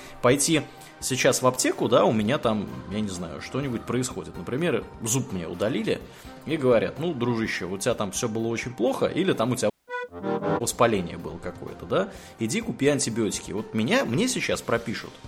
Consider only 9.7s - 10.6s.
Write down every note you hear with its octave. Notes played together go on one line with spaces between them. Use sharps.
B4
F2
A#2 D#3 G3
E2 G2 D#3 E3 G3 G#3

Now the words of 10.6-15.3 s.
воспаление было какое-то, да, иди купи антибиотики. Вот меня, мне сейчас пропишут